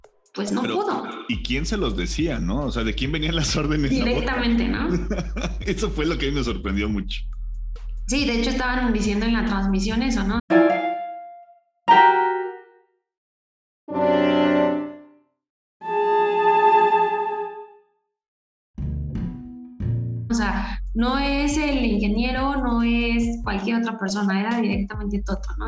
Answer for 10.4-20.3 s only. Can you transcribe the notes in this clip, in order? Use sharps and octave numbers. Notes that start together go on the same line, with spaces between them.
E4 F4 D5 G#5
F5
F#4 G4 A#4 A#5
F#2 C3 C#4 D4
G#4 A5
D2 B2
B3 E4
F2 A#2